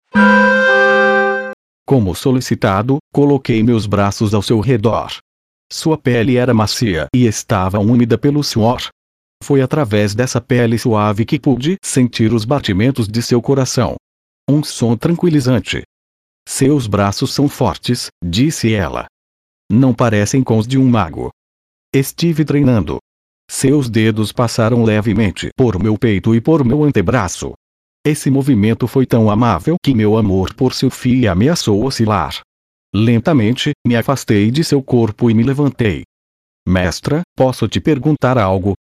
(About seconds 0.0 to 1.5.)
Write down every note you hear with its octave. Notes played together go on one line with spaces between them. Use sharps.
G#3 B4 C5 F6 G6
G4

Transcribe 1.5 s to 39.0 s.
Como solicitado, coloquei meus braços ao seu redor. Sua pele era macia e estava úmida pelo suor. Foi através dessa pele suave que pude sentir os batimentos de seu coração. Um som tranquilizante. Seus braços são fortes, disse ela não parecem com os de um mago. Estive treinando. Seus dedos passaram levemente por meu peito e por meu antebraço. Esse movimento foi tão amável que meu amor por Sophie ameaçou oscilar. Lentamente, me afastei de seu corpo e me levantei. Mestra, posso te perguntar algo?